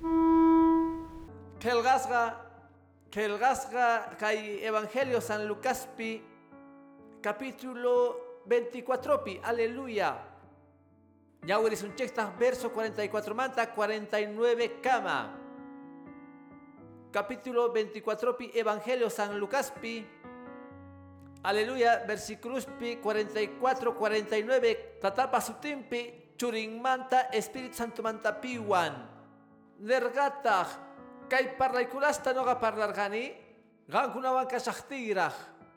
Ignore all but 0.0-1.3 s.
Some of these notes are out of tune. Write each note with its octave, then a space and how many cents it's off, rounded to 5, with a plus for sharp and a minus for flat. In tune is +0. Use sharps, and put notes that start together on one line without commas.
E4 -20